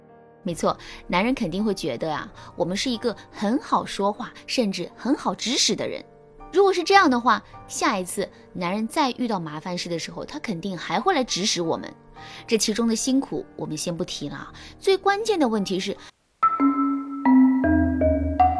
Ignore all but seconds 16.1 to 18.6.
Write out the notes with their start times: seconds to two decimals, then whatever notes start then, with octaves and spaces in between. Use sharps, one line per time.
16.43 E6
16.60 C#4
17.25 C4
17.64 E2
18.01 D#2
18.40 F#5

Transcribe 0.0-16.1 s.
没错，男人肯定会觉得啊，我们是一个很好说话，甚至很好指使的人。如果是这样的话，下一次男人再遇到麻烦事的时候，他肯定还会来指使我们。这其中的辛苦我们先不提了，最关键的问题是，